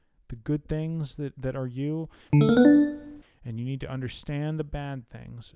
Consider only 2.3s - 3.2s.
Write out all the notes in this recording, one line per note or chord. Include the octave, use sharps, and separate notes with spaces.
D3
A3
A#3
B3
D4